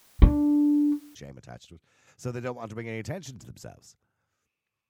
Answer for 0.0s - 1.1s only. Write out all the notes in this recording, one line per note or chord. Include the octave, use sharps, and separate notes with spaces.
D4